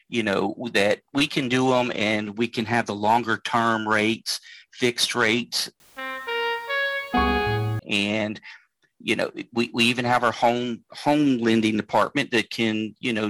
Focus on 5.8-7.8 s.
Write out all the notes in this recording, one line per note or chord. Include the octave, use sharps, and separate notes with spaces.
C4
A#4
C#5
C#2 G3 B3 G#4 F#5 C#6
A2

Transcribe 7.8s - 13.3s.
And, you know, we, we even have our home, home lending department that can, you know,